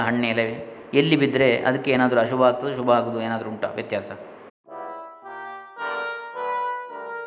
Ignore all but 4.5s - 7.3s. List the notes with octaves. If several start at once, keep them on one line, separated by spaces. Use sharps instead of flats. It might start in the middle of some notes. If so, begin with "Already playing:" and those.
C#2 C#3 G3 B3 E4
A#2 A#3 G4
E2 D3 G3 A#3 A#4
D2 D3 F#3 B4
D2 D3 G3 A#4